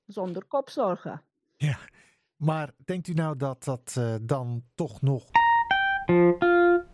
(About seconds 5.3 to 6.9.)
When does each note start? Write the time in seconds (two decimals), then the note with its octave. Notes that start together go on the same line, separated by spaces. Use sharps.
5.36 A#5
5.71 G5
6.09 F3
6.42 F4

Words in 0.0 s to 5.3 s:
Zonder kopzorgen. Ja, maar denkt u nou dat dat uh, dan toch nog